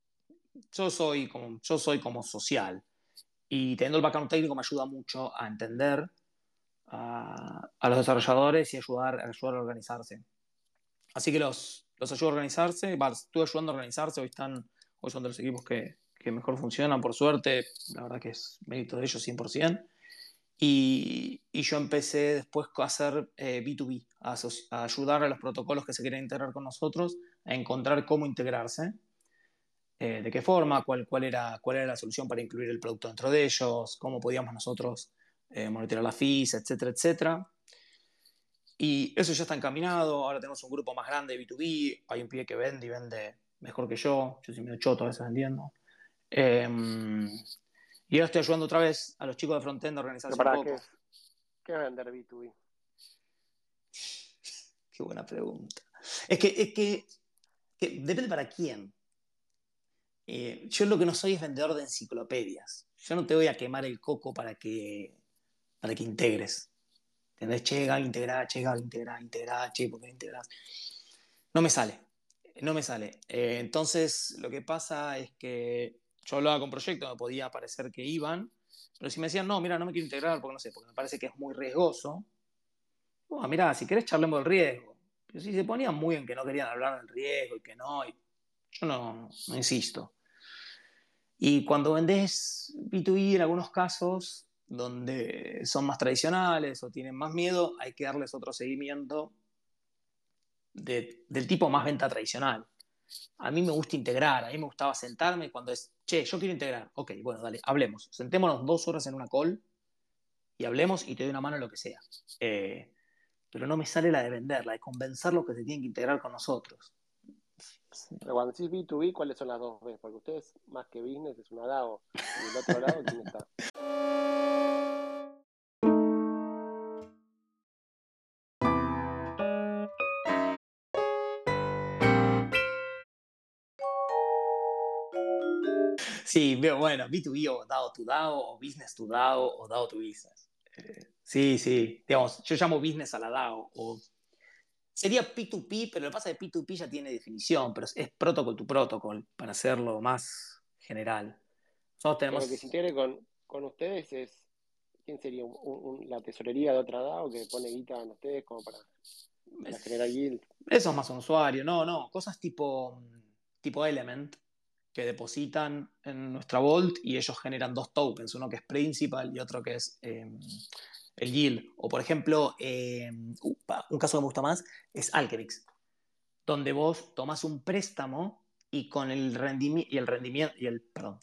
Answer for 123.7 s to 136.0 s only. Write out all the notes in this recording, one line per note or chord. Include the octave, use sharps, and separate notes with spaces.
C#4 D5
A3 D#4
E2 C3 B4 D6
G#3 D5
C#5 D#6
F#2 D#4 E5 A#5
G#4 C#5
G1 B4 B6
A#1 A#2 G3 C4 G6 C#7
C5 F6 B6 D7 E7 G7
C#5 G5 C#6
A#4 D#5 G5 G#5 A#5
F4 C#5 D#5 F#5
D#4 F4
D4 G4 G#4 D#5 E5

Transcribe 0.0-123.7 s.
yo soy como, yo soy como social y teniendo el background técnico me ayuda mucho a entender a, los desarrolladores y ayudar, a ayudar a organizarse. Así que los, los ayudo a organizarse, estuve ayudando a organizarse, hoy, están, hoy son de los equipos que, que mejor funcionan, por suerte, la verdad que es mérito de ellos 100%. Y, yo empecé después a hacer B2B, eh, a, ayudar a los protocolos que se quieren integrar con nosotros a encontrar cómo integrarse, eh, de qué forma, cuál, cuál, era, cuál era la solución para incluir el producto dentro de ellos, cómo podíamos nosotros eh, monitorear las fees, etcétera, etcétera. Y eso ya está encaminado, ahora tenemos un grupo más grande de B2B, hay un pie que vende y vende mejor que yo, yo soy medio choto a veces vendiendo. Em, y ahora estoy ayudando otra vez a los chicos de Frontend a organizarse un poco. ¿Qué, qué vender B2B? Qué buena pregunta. Es que, es que, depende para quién. Eh, yo lo que no soy es vendedor de enciclopedias. Yo no te voy a quemar el coco para que, para que integres. ¿Entendés? Che, Gaby, integrá, che, Gaby, integrá, integrá, che, ¿por qué integrás? No me sale. No me sale. Eh, entonces, lo que pasa es que yo hablaba con proyectos, me podía parecer que iban, pero si me decían, no, mira, no me quiero integrar porque no sé, porque me parece que es muy riesgoso, oh, mira, si querés charlemos del riesgo. Pero si se ponían muy en que no querían hablar del riesgo y que no, yo no, no insisto. Y cuando vendés B2B en algunos casos donde son más tradicionales o tienen más miedo, hay que darles otro seguimiento del tipo más venta tradicional. A mí me gusta integrar, a mí me gustaba sentarme cuando es, che, yo quiero integrar. Ok, bueno, dale, hablemos. Sentémonos dos horas en una call y hablemos y te doy una mano en lo que sea. Eh, pero no me sale la de vender, la de convencer los que se tienen que integrar con nosotros. Pero cuando decís B2B, ¿cuáles son las dos B? Porque ustedes, más que business, es una DAO. Y el otro lado, ¿quién está?